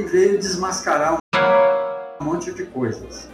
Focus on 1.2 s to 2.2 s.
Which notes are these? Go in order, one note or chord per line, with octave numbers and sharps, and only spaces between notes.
A#3 E4 C#5 F5 F#5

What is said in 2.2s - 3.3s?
um monte de coisas.